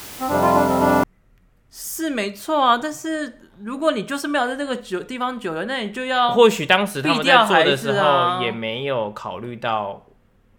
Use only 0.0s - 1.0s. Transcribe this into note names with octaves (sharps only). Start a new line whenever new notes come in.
C4
F2 C3 G3 D4
F4
D4
C4
D4